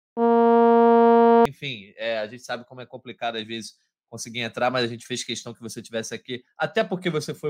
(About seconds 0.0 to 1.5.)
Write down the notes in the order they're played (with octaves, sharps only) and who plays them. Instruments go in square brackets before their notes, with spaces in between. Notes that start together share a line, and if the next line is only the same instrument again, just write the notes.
[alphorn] A#3